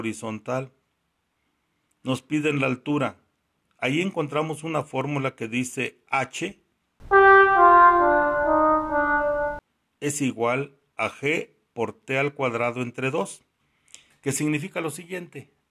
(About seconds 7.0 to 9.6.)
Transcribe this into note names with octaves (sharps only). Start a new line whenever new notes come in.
G4
F4
D4
D#4
D4